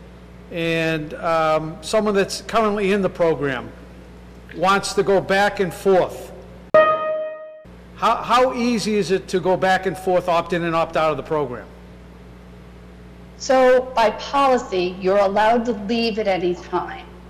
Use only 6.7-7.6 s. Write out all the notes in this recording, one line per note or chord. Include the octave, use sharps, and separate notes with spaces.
D#5